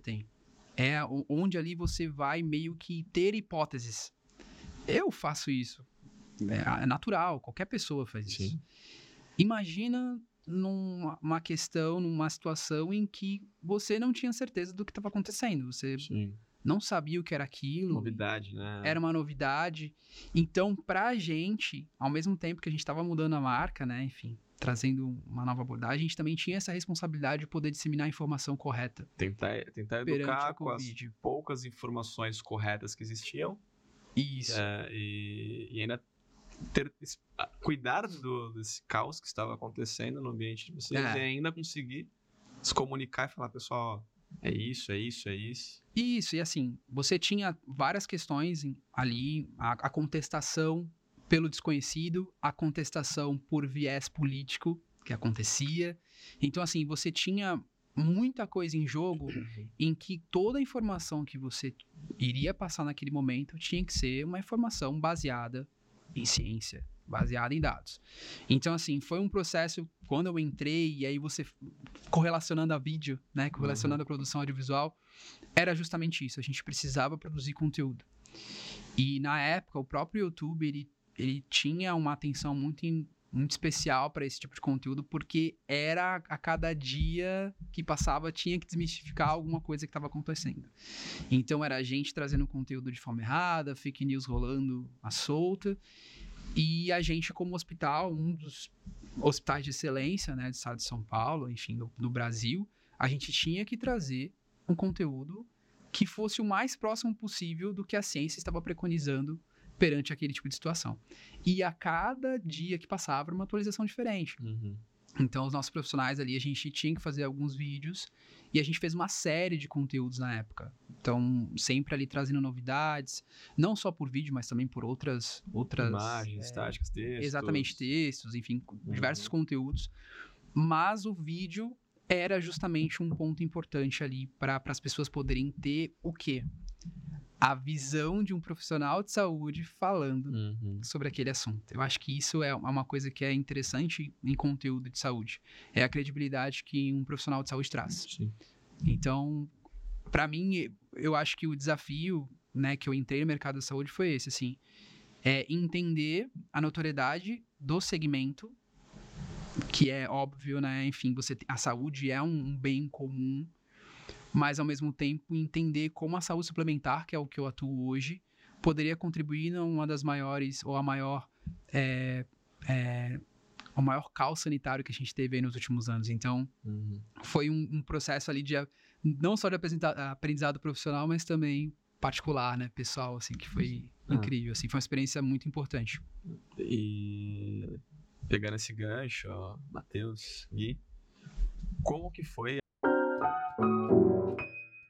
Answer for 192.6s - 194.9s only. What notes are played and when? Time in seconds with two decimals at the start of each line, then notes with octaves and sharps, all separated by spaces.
192.83 C4 D4 F#4 A#5 F6 G6
193.21 F#5 A5 D#6
193.58 A2 F#4 C#6 D#6
193.89 F#2 A#2 F#3 G3 E4
194.39 D#7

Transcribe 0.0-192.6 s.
tem. É onde ali você vai meio que ter hipóteses. Eu faço isso. É, é natural, qualquer pessoa faz Sim. isso. Imagina numa questão, numa situação em que você não tinha certeza do que estava acontecendo. Você Sim. Não sabia o que era aquilo. Novidade, né? Era uma novidade. Então, pra gente, ao mesmo tempo que a gente estava mudando a marca, né? Enfim, trazendo uma nova abordagem, a gente também tinha essa responsabilidade de poder disseminar a informação correta. Tentar, tentar educar com as poucas informações corretas que existiam. Isso. É, e, e ainda ter, cuidar do, desse caos que estava acontecendo no ambiente de vocês é. e ainda conseguir se comunicar e falar, pessoal, é isso, é isso, é isso. Isso, e assim, você tinha várias questões ali, a, a contestação pelo desconhecido, a contestação por viés político que acontecia. Então, assim, você tinha muita coisa em jogo em que toda a informação que você iria passar naquele momento tinha que ser uma informação baseada em ciência, baseada em dados. Então, assim, foi um processo, quando eu entrei, e aí você correlacionando a vídeo, né, correlacionando a produção audiovisual, era justamente isso, a gente precisava produzir conteúdo. E na época, o próprio YouTube, ele, ele tinha uma atenção muito, in, muito especial para esse tipo de conteúdo, porque era a cada dia que passava, tinha que desmistificar alguma coisa que estava acontecendo. Então, era a gente trazendo conteúdo de forma errada, fake news rolando à solta, e a gente, como hospital, um dos hospitais de excelência, né, do estado de São Paulo, enfim, do, do Brasil, a gente tinha que trazer um conteúdo que fosse o mais próximo possível do que a ciência estava preconizando perante aquele tipo de situação. E a cada dia que passava, uma atualização diferente. Uhum. Então, os nossos profissionais ali, a gente tinha que fazer alguns vídeos e a gente fez uma série de conteúdos na época. Então, sempre ali trazendo novidades, não só por vídeo, mas também por outras. outras Imagens, é, estáticas, textos. Exatamente, textos, enfim, diversos conteúdos. Mas o vídeo era justamente um ponto importante ali para as pessoas poderem ter o quê? A visão de um profissional de saúde falando Uhum. sobre aquele assunto. Eu acho que isso é uma coisa que é interessante em conteúdo de saúde. É a credibilidade que um profissional de saúde traz. Sim. Então, para mim, eu acho que o desafio, né, que eu entrei no mercado da saúde foi esse, assim, é entender a notoriedade do segmento, que é óbvio, né, enfim, você a saúde é um, um bem comum, mas ao mesmo tempo entender como a saúde suplementar, que é o que eu atuo hoje, poderia contribuir numa das maiores ou a maior é, é, o maior caos sanitário que a gente teve aí nos últimos anos. Então, Uhum. foi um, um processo ali de não só de aprendizado profissional, mas também particular, né, pessoal, assim, que foi Ah. incrível, assim, foi uma experiência muito importante. E pegando esse gancho, Matheus, Gui, como que foi